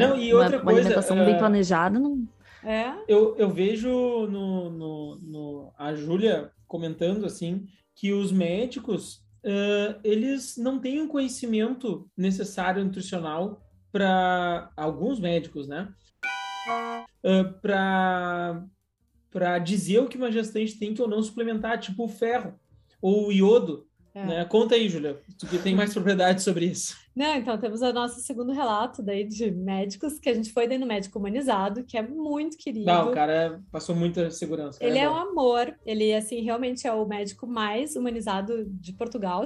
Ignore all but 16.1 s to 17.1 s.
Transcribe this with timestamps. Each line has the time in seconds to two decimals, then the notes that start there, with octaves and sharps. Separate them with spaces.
16.23 G5 B5 F#6 D7 D#7
16.67 A#3 F5 C#6 C#7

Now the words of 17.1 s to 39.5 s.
Uh, para para dizer o que uma gestante tem que ou não suplementar, tipo o ferro ou o iodo. É. Né? Conta aí, Julia, tu que tem mais propriedade sobre isso. Não, então temos o nosso segundo relato daí de médicos, que a gente foi daí no médico humanizado, que é muito querido. Não, o cara passou muita segurança. Ele é, é um amor, ele assim realmente é o médico mais humanizado de Portugal,